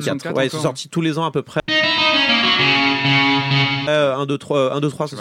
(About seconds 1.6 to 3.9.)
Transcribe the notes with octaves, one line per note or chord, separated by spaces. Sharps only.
D#4
E4
D#4
C#4
A#3
F#3
C#3
C#3
C#3